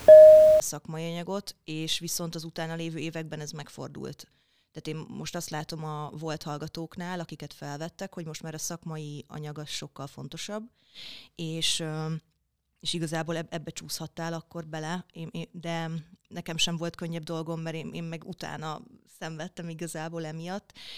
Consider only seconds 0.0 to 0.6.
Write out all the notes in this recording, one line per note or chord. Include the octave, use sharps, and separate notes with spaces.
D#5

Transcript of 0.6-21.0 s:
szakmai anyagot, és viszont az utána lévő években ez megfordult. Tehát én most azt látom a volt hallgatóknál, akiket felvettek, hogy most már a szakmai anyag az sokkal fontosabb, és és igazából ebbe csúszhattál akkor bele, én, én, de nekem sem volt könnyebb dolgom, mert én, én meg utána szenvedtem igazából emiatt,